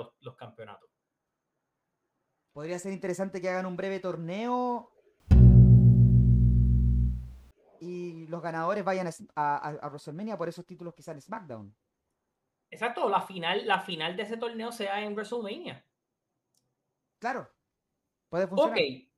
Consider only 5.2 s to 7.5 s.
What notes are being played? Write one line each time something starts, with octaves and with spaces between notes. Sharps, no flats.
B1 A#2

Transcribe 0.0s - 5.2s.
los, los campeonatos. Podría ser interesante que hagan un breve torneo